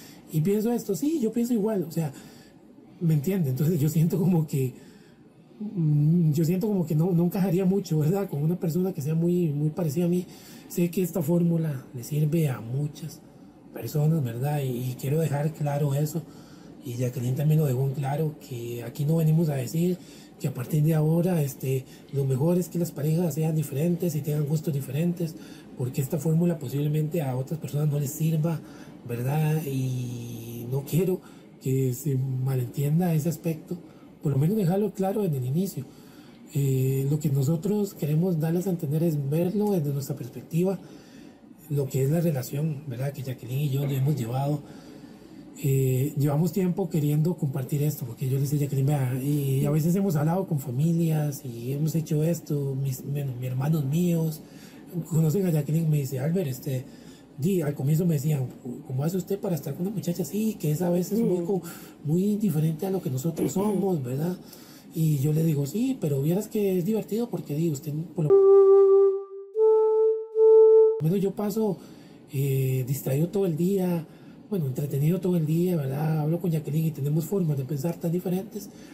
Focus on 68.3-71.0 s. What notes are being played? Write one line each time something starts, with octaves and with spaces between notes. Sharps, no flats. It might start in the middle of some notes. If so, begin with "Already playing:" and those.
Already playing: G4
A4
A4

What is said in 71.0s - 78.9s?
menos yo paso eh, distraído todo el día, bueno, entretenido todo el día, ¿verdad? Hablo con Jacqueline y tenemos formas de pensar tan diferentes